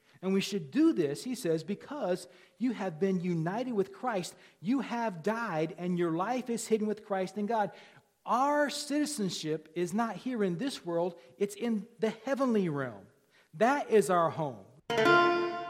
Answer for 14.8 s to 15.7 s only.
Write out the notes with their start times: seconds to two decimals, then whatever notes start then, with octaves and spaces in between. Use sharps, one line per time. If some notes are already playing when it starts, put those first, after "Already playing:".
14.90 A#3
14.98 A3
15.05 F4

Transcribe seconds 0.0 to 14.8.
And we should do this, he says, because you have been united with Christ. You have died, and your life is hidden with Christ in God. Our citizenship is not here in this world, it's in the heavenly realm. That is our home.